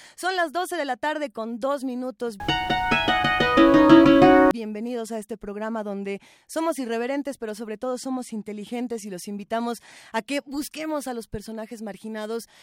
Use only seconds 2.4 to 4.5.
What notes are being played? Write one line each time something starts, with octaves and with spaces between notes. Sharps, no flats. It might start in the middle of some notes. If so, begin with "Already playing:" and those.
Already playing: G#5
F#5 A#5
F#5 A#5
E5 G#5
D#5 F#5
D#5 F#5
B4 D#5
C#4 E4
D#4
C#4 E4
C#4 E4
D#4 F#4